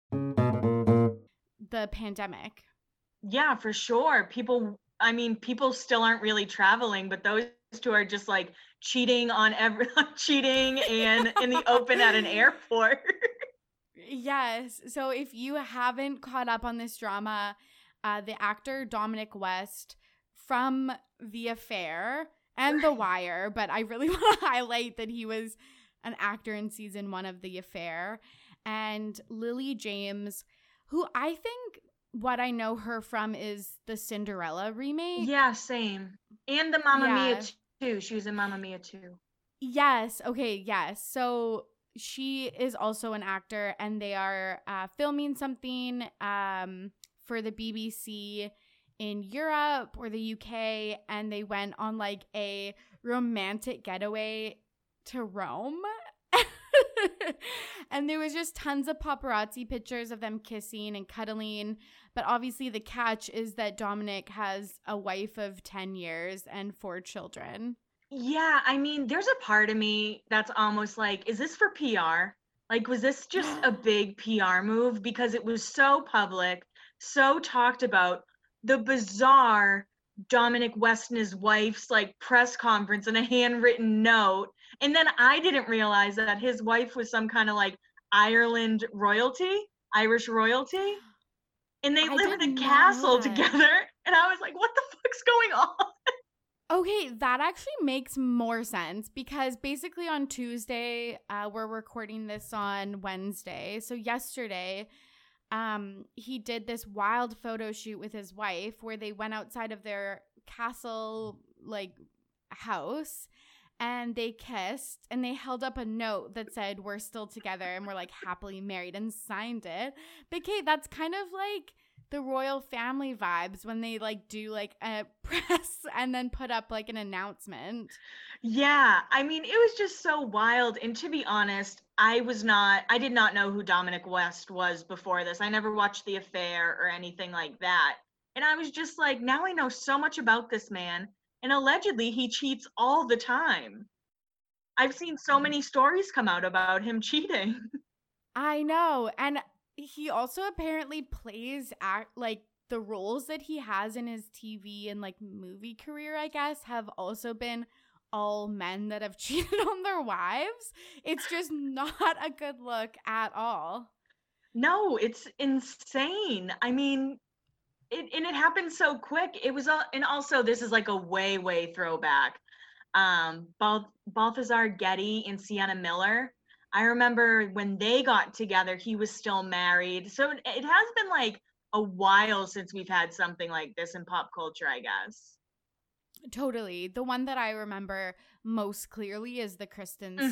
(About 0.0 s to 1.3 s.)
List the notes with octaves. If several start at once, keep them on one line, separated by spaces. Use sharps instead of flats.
C#3
B2
B2
A#2
A#2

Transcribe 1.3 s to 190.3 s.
the pandemic. Yeah, for sure. People, I mean, people still aren't really traveling, but those two are just like cheating on every cheating and in the open at an airport. yes. So if you haven't caught up on this drama, uh, the actor Dominic West from The Affair and The Wire, but I really want to highlight that he was an actor in season one of The Affair, and Lily James, who I think what I know her from is the Cinderella remake. Yeah, same. And the Mamma yeah. Mia too. She was in Mamma Mia too. Yes. Okay. Yes. So she is also an actor, and they are uh, filming something um, for the BBC in Europe or the UK, and they went on like a romantic getaway to Rome. and there was just tons of paparazzi pictures of them kissing and cuddling. But obviously, the catch is that Dominic has a wife of 10 years and four children. Yeah, I mean, there's a part of me that's almost like, is this for PR? Like, was this just a big PR move? Because it was so public, so talked about. The bizarre Dominic West and his wife's like press conference and a handwritten note. And then I didn't realize that his wife was some kind of like Ireland royalty, Irish royalty. And they I live in a castle together. And I was like, what the fuck's going on? Okay, that actually makes more sense because basically on Tuesday, uh, we're recording this on Wednesday. So yesterday, um, he did this wild photo shoot with his wife where they went outside of their castle like house and they kissed and they held up a note that said we're still together and we're like happily married and signed it. But Kate, that's kind of like the royal family vibes when they like do like a press and then put up like an announcement. Yeah, I mean, it was just so wild. And to be honest, I was not, I did not know who Dominic West was before this. I never watched The Affair or anything like that. And I was just like, now I know so much about this man. And allegedly, he cheats all the time. I've seen so mm. many stories come out about him cheating. I know. And he also apparently plays act like the roles that he has in his TV and like movie career, I guess, have also been all men that have cheated on their wives. It's just not a good look at all. No, it's insane. I mean, it and it happened so quick. It was all, and also this is like a way way throwback. Um, Bal- Balthazar Getty and Sienna Miller I remember when they got together, he was still married. So it has been like a while since we've had something like this in pop culture, I guess. Totally. The one that I remember most clearly is the Kristen mm-hmm.